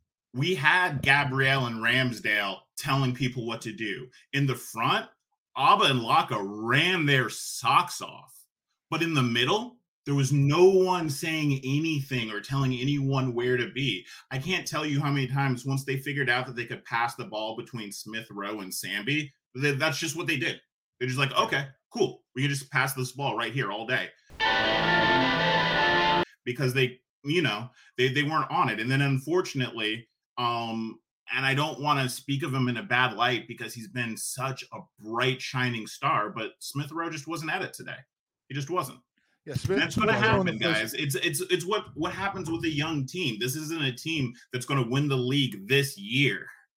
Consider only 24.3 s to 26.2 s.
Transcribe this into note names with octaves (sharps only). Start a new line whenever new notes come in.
A4
A2 G4 B4
E4 G4
E3
F4 A4
C3 F4 A4
G4 B4
E3
A4 C5
A4
D3 G4 B4
F4 A4
F3
F4 A4